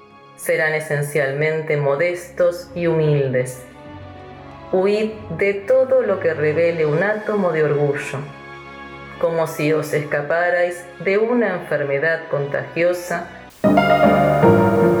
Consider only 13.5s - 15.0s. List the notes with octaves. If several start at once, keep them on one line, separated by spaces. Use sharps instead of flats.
D2 D3 G3 D#5
F5
D#5
D2 D3 G3 D5
A1 G2 F3 A#4
F3